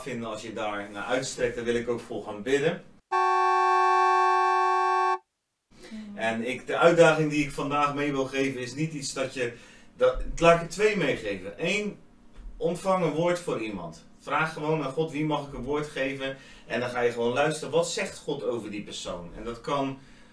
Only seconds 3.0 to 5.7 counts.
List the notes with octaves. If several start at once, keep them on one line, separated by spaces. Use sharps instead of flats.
F#4 G5 A5